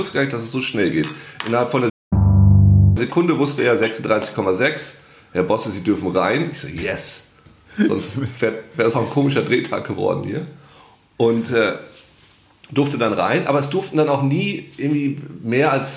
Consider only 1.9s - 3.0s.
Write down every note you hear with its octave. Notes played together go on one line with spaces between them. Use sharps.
D2 G2 G3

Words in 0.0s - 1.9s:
wusste gar nicht, dass es so schnell geht. Innerhalb von einer